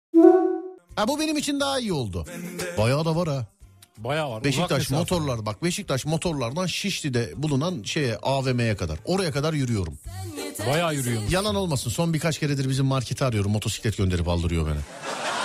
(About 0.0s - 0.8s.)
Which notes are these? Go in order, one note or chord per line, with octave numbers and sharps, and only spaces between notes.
E4
F#4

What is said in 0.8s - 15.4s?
Ha bu benim için daha iyi oldu. Bayağı da var ha. Bayağı var. Beşiktaş motorlar bak Beşiktaş motorlardan Şişli'de bulunan şeye AVM'ye kadar oraya kadar yürüyorum. Bayağı ki yürüyormuş. Yalan olmasın son birkaç keredir bizim markete arıyorum motosiklet gönderip aldırıyor beni.